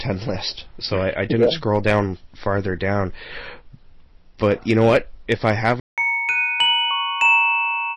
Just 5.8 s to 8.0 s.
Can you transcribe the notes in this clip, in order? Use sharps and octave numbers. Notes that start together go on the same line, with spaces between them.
A#5 C#7
F#6 D#7
A#5 F#7
C#6
A#5 E7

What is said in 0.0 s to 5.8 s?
ten list, so I, I didn't Yeah. scroll down farther down. But you know what? If I have